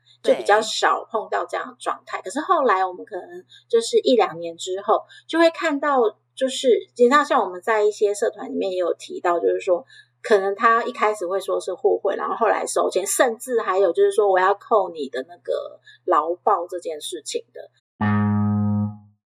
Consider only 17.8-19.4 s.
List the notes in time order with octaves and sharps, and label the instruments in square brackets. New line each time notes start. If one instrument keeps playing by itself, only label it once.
[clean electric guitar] G#2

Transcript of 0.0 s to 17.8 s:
就比较少碰到这样的状态。可是后来我们可能就是一两年之后，就会看到，就是实际上像我们在一些社团里面也有提到，就是说。可能他一开始会说是互惠，然后后来收钱，甚至还有就是说我要扣你的那个劳报这件事情的，